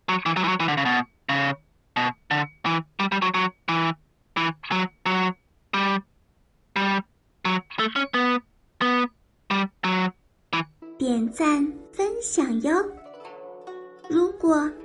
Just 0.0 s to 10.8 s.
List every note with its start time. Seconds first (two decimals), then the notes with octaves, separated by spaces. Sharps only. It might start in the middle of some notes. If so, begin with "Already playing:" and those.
0.09 F#3
0.26 E3
0.37 F#3
0.44 E3
0.48 F#3
0.60 E3
0.68 D3
0.77 C#3
0.85 B2
1.29 C#3
1.97 B2
2.31 D3
2.66 E3
3.00 G3
3.12 G3
3.22 F#3
3.34 F#3
3.69 E3
4.37 E3
4.72 F#3
5.06 F#3
5.74 G3
6.76 G3
7.45 F#3
7.79 A3
7.96 C#4
8.14 B3
8.82 B3
9.51 G3
9.84 F#3
10.53 E3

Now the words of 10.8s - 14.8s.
点赞分享哟！如果